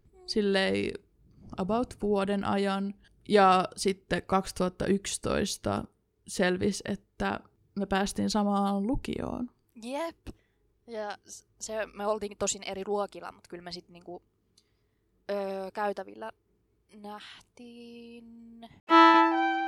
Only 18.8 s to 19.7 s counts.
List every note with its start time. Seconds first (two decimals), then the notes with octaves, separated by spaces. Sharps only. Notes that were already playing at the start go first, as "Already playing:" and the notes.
18.90 E4 A5
19.34 G5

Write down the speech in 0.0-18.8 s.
silleen about vuoden ajan. Ja sitten 2011 selvisi, että me päästiin samaan lukioon. Jep. Ja se, me oltiin tosin eri luokilla, mutta kyllä me sitten niinku, öö, käytävillä nähtiin.